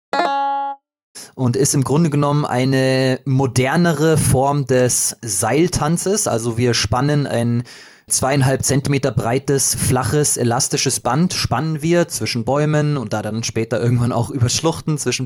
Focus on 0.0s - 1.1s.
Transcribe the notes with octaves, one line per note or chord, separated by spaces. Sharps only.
C#4
F4
C#4